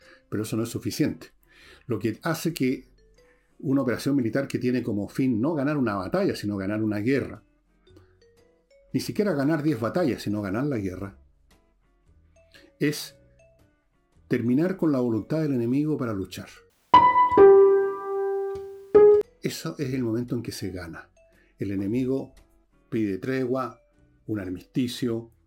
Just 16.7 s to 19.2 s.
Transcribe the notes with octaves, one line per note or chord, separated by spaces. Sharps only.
B5
G4
G#4